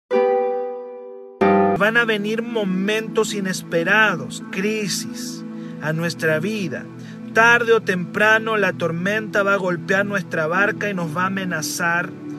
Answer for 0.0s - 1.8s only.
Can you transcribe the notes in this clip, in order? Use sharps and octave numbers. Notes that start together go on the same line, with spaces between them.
B3 G4 B4
G2 F3 D#4 F4 G4 A5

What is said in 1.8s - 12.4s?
van a venir momentos inesperados, crisis a nuestra vida tarde o temprano la tormenta va a golpear nuestra barca y nos va a amenazar